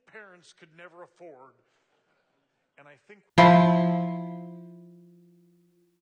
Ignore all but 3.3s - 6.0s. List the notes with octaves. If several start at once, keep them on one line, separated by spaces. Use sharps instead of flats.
F3 E4